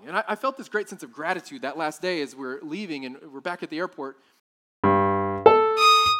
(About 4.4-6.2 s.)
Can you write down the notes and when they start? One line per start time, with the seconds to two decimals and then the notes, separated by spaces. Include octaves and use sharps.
4.84 G2
5.46 A4 A5
5.78 D#6